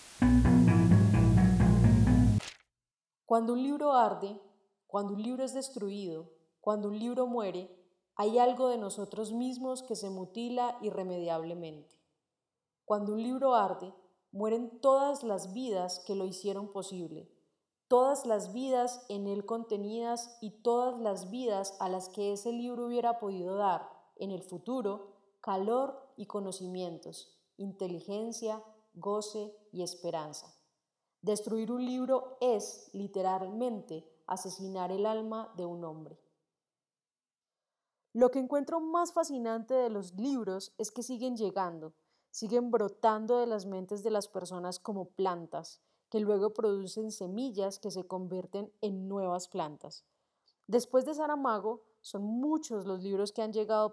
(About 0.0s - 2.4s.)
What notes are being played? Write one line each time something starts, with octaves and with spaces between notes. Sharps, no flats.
A#1 B3
A#1 B3
G#2 E3
G#2 F#3
A#1 E3
A#1 F#3
A#1 G#3
G#2 A#3
A#1 B3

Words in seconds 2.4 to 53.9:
Cuando un libro arde, cuando un libro es destruido, cuando un libro muere, hay algo de nosotros mismos que se mutila irremediablemente. Cuando un libro arde, mueren todas las vidas que lo hicieron posible, todas las vidas en él contenidas y todas las vidas a las que ese libro hubiera podido dar en el futuro calor y conocimientos, inteligencia, goce y esperanza. Destruir un libro es, literalmente, asesinar el alma de un hombre. Lo que encuentro más fascinante de los libros es que siguen llegando, siguen brotando de las mentes de las personas como plantas, que luego producen semillas que se convierten en nuevas plantas. Después de Saramago, son muchos los libros que han llegado